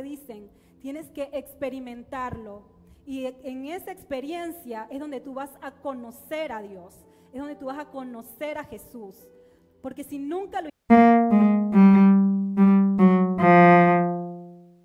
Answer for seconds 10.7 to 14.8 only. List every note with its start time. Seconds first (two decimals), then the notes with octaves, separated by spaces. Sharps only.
10.90 A#3
11.31 G#3
11.73 G3
12.57 G3
12.99 F#3
13.40 F3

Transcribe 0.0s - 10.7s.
dicen, tienes que experimentarlo. Y en esa experiencia es donde tú vas a conocer a Dios, es donde tú vas a conocer a Jesús. Porque si nunca lo